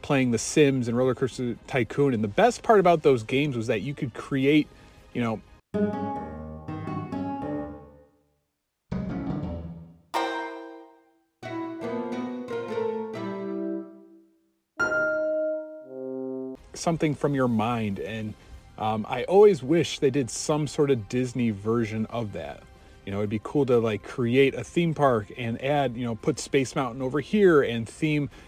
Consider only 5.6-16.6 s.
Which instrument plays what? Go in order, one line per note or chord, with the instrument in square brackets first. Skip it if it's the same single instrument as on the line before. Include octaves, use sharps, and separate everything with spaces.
[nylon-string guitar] G#3
C#4
D#2
D#3
F#4
C#4
D2
[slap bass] C2 F#3 G#3
A1 F3 A3 C#4
D3 F#3
E2
[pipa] E4 A#4 C5 G5
[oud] E4 F#4
F3 A#3 B3
B3 F#4
F4 A#4 C5
A3 A4 A#4
G3 E4 G4
[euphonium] D#4 [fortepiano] F6
[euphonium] C3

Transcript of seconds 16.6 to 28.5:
something from your mind. And um, I always wish they did some sort of Disney version of that. You know, it'd be cool to like create a theme park and add, you know, put Space Mountain over here and theme,